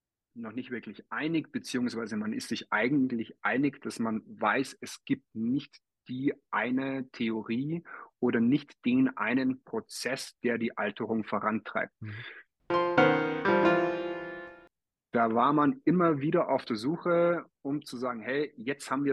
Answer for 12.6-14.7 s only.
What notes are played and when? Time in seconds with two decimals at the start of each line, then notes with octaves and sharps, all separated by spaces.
12.70 F3 C6
12.97 D#3 B3 C#4 C5 F#5 F6
13.45 F3 G3
13.63 E3 F3 F4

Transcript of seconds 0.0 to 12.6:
noch nicht wirklich einig, beziehungsweise man ist sich eigentlich einig, dass man weiß, es gibt nicht die eine Theorie oder nicht den einen Prozess, der die Alterung vorantreibt. Mhm.